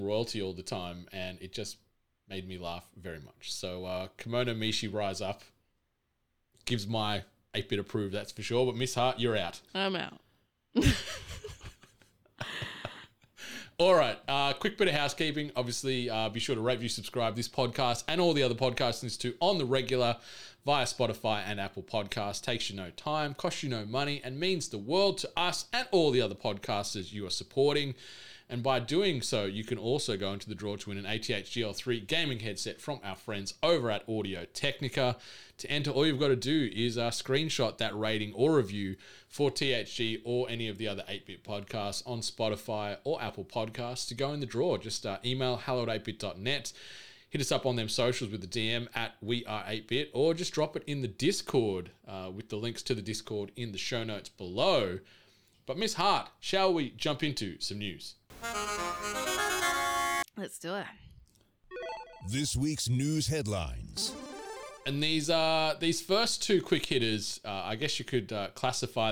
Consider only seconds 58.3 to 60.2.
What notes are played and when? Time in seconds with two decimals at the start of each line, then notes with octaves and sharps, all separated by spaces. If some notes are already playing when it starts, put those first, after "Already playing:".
58.43 A#3
58.54 G#3
58.66 G#3
58.77 F3
59.02 G#3
59.14 C4 D#4
59.26 D#4 F#4
59.37 F4 G#4
59.49 D#4 F#4
59.61 C#4 F4
59.73 C#4 F4